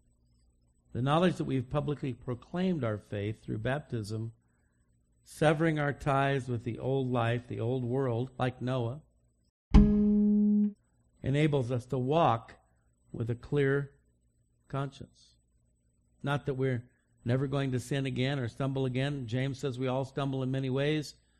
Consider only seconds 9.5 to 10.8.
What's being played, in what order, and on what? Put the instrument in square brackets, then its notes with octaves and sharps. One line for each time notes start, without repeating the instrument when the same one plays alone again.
[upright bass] G#3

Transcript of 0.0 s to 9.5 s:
The knowledge that we've publicly proclaimed our faith through baptism, severing our ties with the old life, the old world, like Noah,